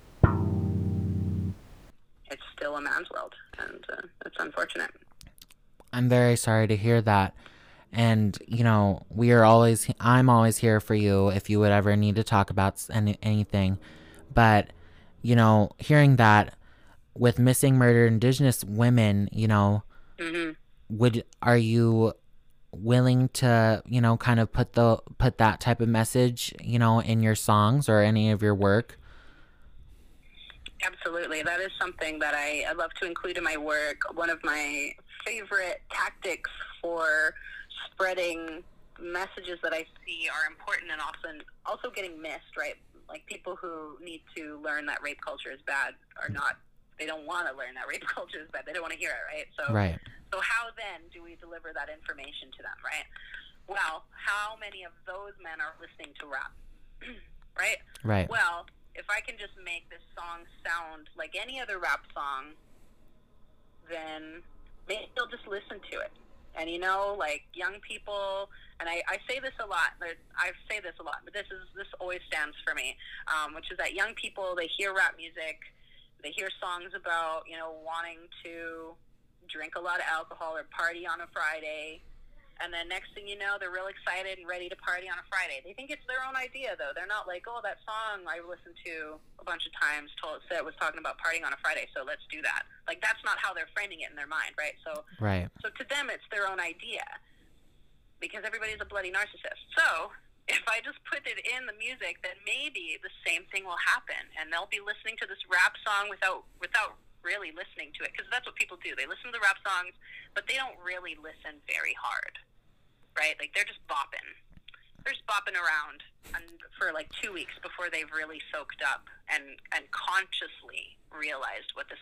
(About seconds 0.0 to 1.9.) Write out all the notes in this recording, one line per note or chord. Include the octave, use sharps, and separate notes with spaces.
F#2 A2 D#3 G3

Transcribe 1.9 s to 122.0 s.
it's still a man's world, and uh, it's unfortunate. I'm very sorry to hear that. And, you know, we are always, I'm always here for you if you would ever need to talk about any, anything. But, you know, hearing that with missing murdered Indigenous women, you know, mm-hmm. would, are you willing to you know kind of put the put that type of message you know in your songs or any of your work absolutely that is something that I, I love to include in my work one of my favorite tactics for spreading messages that i see are important and often also getting missed right like people who need to learn that rape culture is bad are not they don't want to learn that rape culture is bad they don't want to hear it right so right so how then do we deliver that information to them, right? Well, how many of those men are listening to rap? right? Right. Well, if I can just make this song sound like any other rap song, then maybe they'll just listen to it. And you know, like young people, and I, I say this a lot. I say this a lot, but this is this always stands for me, um, which is that young people they hear rap music, they hear songs about you know wanting to drink a lot of alcohol or party on a Friday. And then next thing you know, they're real excited and ready to party on a Friday. They think it's their own idea, though. They're not like, oh, that song I listened to a bunch of times told said was talking about partying on a Friday, so let's do that. Like that's not how they're framing it in their mind, right? So, right. So to them, it's their own idea because everybody's a bloody narcissist. So if I just put it in the music, then maybe the same thing will happen, and they'll be listening to this rap song without without really listening to it because that's what people do. They listen to the rap songs, but they don't really listen very hard, right? Like they're just bopping. They're just bopping around for like two weeks before they've really soaked up and and consciously realized what the